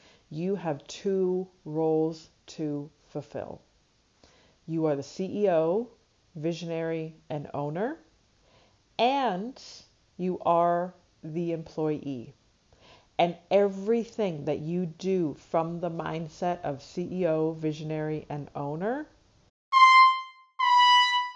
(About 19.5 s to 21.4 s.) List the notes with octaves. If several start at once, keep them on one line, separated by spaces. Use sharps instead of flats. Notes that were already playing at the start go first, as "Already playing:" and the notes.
C6
B5